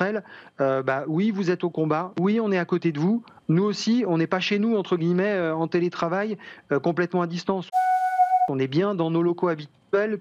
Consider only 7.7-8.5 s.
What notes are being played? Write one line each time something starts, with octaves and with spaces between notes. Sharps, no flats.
F#5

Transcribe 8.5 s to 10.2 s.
on est bien dans nos locaux habituels